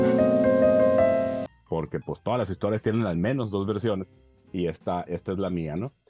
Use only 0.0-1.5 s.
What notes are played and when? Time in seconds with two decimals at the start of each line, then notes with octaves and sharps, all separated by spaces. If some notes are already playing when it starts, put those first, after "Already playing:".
Already playing: B2 F#3 A3 C4 C5
0.18 D#5
0.44 C5
0.62 D#5
0.80 C5
0.98 E5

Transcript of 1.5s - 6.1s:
porque pues todas las historias tienen al menos dos versiones. Y esta, esta es la mía, ¿no?